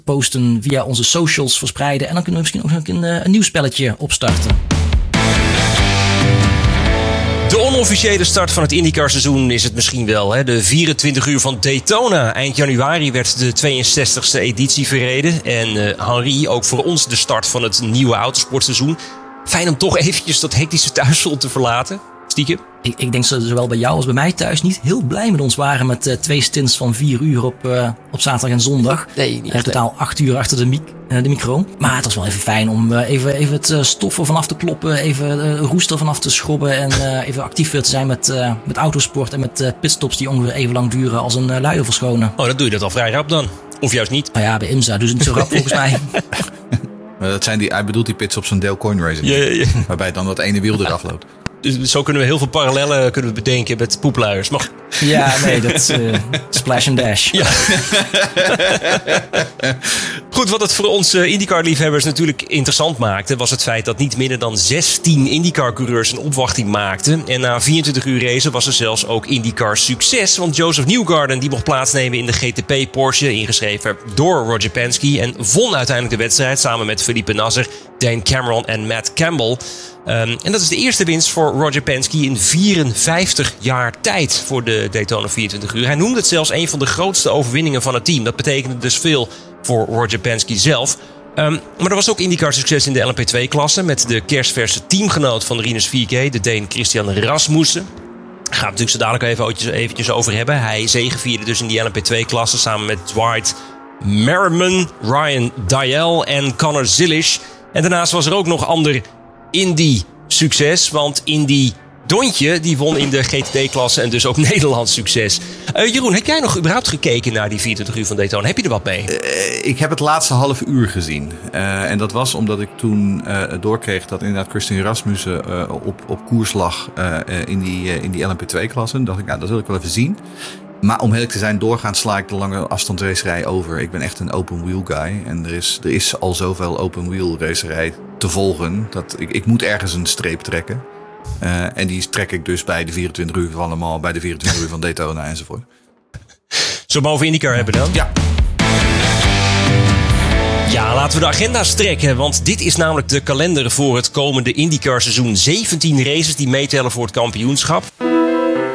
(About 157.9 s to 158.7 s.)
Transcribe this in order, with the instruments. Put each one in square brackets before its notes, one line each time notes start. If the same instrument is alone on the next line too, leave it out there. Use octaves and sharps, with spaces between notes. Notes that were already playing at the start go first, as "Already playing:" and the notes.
[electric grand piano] B3 [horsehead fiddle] E4
[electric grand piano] C5
C3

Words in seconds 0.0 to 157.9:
posten via onze socials verspreiden. En dan kunnen we misschien ook een, eh, een nieuw spelletje opstarten. Onofficiële start van het IndyCar seizoen is het misschien wel. Hè? De 24 uur van Daytona. Eind januari werd de 62e editie verreden. En eh Henri, ook voor ons de start van het nieuwe autosportseizoen. Fijn om toch eventjes dat hectische thuisfront te verlaten. Stiekem. Ik, ik denk dat ze zowel bij jou als bij mij thuis niet heel blij met ons waren met eh, twee stints van vier uur op, eh, op zaterdag en zondag. Nee, niet Eh, totaal acht uur achter de, mic- de micro. Maar het was wel even fijn om eh, even, even het stoffen vanaf te kloppen, even de roester vanaf te schrobben en eh, even actief weer te zijn met, eh, met autosport en met eh, pitstops die ongeveer even lang duren als een uh, luier verschonen. Oh, dan doe je dat al vrij rap dan. Of juist niet. Nou ja, bij IMSA doen ze het zo rap volgens mij. Maar dat zijn die, hij bedoelt die pits op zijn Dale Coin Racing. Ja, ja, ja. Waarbij dan dat ene wiel eraf loopt. Dus zo kunnen we heel veel parallellen kunnen we bedenken met poepluiers. Maar Ja, nee, dat eh, splash and dash. Ja. Goed, wat het voor onze IndyCar-liefhebbers natuurlijk interessant maakte... was het feit dat niet minder dan 16 IndyCar-coureurs een opwachting maakten. En na 24 uur racen was er zelfs ook IndyCar-succes. Want Joseph Newgarden die mocht plaatsnemen in de GTP Porsche... ingeschreven door Roger Penske... en won uiteindelijk de wedstrijd samen met Felipe Nasser... Dane Cameron en Matt Campbell... Um, en dat is de eerste winst voor Roger Penske in 54 jaar tijd voor de Daytona 24 uur. Hij noemde het zelfs een van de grootste overwinningen van het team. Dat betekende dus veel voor Roger Penske zelf. Um, maar er was ook IndyCar succes in de LMP2-klasse met de kerstverse teamgenoot van Rinus 4K, de Deen Christian Rasmussen. Daar gaan we natuurlijk zo dadelijk even eventjes, over hebben. Hij zegevierde dus in die LMP2-klasse samen met Dwight Merriman, Ryan Dial en Connor Zilish. En daarnaast was er ook nog ander Indy succes. Want Indy Dontje die won in de GTD-klasse en dus ook Nederlands succes. Uh, Jeroen, heb jij nog überhaupt gekeken naar die 24 uur van Daytona? Heb je er wat mee? Uh, ik heb het laatste half uur gezien. Uh, en dat was omdat ik toen doorkreeg dat inderdaad Christian Rasmussen op, op koers lag in die, in die LMP2-klasse. dacht ik, nou, dat wil ik wel even zien. Maar om eerlijk te zijn, doorgaans sla ik de lange afstandsracerij over. Ik ben echt een open wheel guy. En er is, er is al zoveel open wheel racerij te volgen. Dat ik, ik moet ergens een streep trekken. Eh, en die trek ik dus bij de 24 uur van Le Mans, bij de 24 uur van Daytona enzovoort. We over IndyCar hebben dan? Ja, Ja, laten we de agenda's trekken. Want dit is namelijk de kalender voor het komende IndyCar seizoen. 17 races die meetellen voor het kampioenschap.